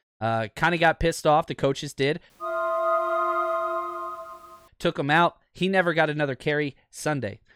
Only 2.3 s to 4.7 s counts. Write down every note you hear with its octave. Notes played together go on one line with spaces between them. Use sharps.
F4 E5 C6 D#6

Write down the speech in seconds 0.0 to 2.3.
Uh, kind of got pissed off. The coaches did.